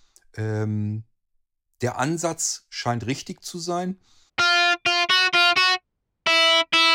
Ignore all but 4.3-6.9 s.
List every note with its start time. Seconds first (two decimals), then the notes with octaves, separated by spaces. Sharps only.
4.39 F4
4.86 F4
5.10 F#4
5.34 F4
5.56 F#4
6.27 E4
6.74 E4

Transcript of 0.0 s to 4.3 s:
ähm, der Ansatz scheint richtig zu sein,